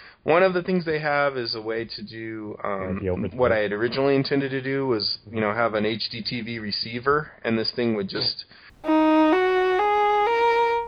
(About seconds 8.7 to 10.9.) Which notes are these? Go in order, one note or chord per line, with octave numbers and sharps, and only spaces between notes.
D#4
F#4
G#4
A#4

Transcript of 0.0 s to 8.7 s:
one of the things they have is a way to do um, what I had originally intended to do was you know have an HDTV receiver, and this thing would just